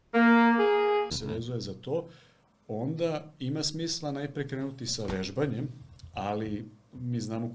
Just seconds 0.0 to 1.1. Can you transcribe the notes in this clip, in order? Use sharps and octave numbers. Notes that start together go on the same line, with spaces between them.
A#3
G#4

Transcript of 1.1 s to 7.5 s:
se mhm. vezuje za to, onda ima smisla najpre krenuti sa vežbanjem, ali mi znamo